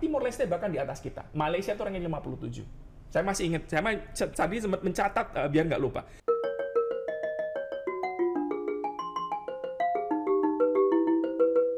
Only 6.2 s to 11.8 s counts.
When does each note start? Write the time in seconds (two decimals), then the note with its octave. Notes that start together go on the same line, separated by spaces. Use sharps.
6.28 A#4
6.44 C#5
6.59 C#5
6.75 A#4
6.91 C5
7.08 D#5
7.23 D#5
7.39 D#5
7.56 C#5
7.72 C#5
7.87 F#4
8.03 F#5
8.19 F4
8.35 D4
8.51 G#4
8.68 G#4
8.84 G#5
8.99 C6
9.16 C6
9.32 G#5
9.48 C5
9.64 C5
9.80 F5
9.95 G#4
10.11 D#4
10.27 G4
10.43 D#4
10.60 B4
10.75 G4
10.92 E4
11.07 E4
11.24 C5
11.40 B4
11.56 B4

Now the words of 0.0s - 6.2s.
Timor Leste bahkan di atas kita. Malaysia tuh ranking 57. Saya masih ingat, saya ma- c- tadi sempat mencatat eh, biar nggak lupa.